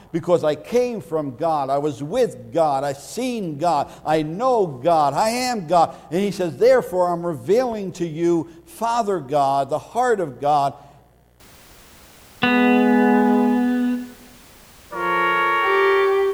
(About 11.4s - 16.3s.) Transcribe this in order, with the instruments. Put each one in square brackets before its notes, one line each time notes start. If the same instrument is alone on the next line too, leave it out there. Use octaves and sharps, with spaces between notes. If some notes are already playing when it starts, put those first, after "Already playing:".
[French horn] G#3 [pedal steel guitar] B3
[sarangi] F3 [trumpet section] A4 A#4 C#5
[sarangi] G4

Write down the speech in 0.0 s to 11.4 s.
Because I came from God. I was with God. I seen God. I know God. I am God. And he says, Therefore, I'm revealing to you Father God, the heart of God.